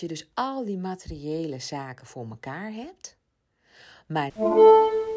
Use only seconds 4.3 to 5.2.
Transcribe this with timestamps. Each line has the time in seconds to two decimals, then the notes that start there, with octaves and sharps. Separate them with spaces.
4.38 A3
4.44 F4
4.49 D4
4.55 A4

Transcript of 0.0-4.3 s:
je dus al die materiële zaken voor elkaar hebt, maar